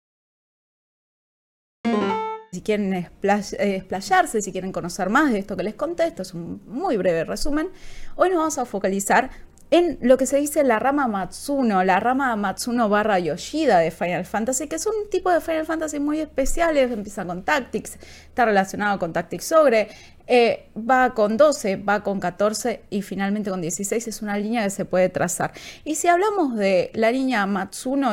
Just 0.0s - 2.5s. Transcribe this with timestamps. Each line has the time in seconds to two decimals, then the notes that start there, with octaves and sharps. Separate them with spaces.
1.85 A#3
1.93 G#3
2.01 G3
2.09 A4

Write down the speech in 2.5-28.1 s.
Si quieren eh, explayarse, si quieren conocer más de esto que les conté, esto es un muy breve resumen. Hoy nos vamos a focalizar en lo que se dice la rama Matsuno, la rama Matsuno barra Yoshida de Final Fantasy, que es un tipo de Final Fantasy muy especiales, empieza con Tactics, está relacionado con Tactics Ogre, Eh, va con 12, va con 14 y finalmente con 16 es una línea que se puede trazar. Y si hablamos de la línea Matsuno